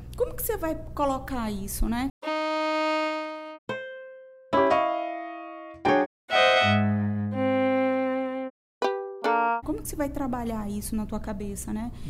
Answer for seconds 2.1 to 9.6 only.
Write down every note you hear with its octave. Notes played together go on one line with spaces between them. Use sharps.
D#4
C5
C#4 E4 G4
D#5 F5 C#6
F#3 D4 G#4 C#5 G5
C5 D#5 E5 F#5
G#2
C4
G4 B4
A#3 D4 A4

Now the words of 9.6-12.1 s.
Como que você vai trabalhar isso na tua cabeça, né?